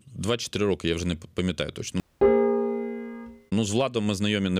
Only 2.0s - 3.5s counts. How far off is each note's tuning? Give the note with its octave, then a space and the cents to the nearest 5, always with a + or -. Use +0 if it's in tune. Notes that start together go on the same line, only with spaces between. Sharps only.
A#3 +0 G#4 -35 C5 +0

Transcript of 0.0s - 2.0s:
24 роки я вже не памятаю точно.